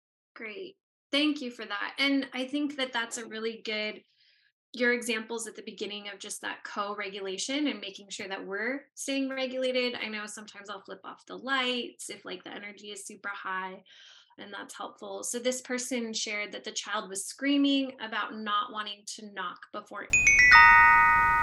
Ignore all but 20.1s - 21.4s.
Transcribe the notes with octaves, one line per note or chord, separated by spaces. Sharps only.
D#7
C#7
B6
A#5 D#6 F#6 A#6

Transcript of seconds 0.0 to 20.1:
Great. Thank you for that. And I think that that's a really good your examples at the beginning of just that co-regulation and making sure that we're staying regulated. I know sometimes I'll flip off the lights if like the energy is super high and that's helpful. So this person shared that the child was screaming about not wanting to knock before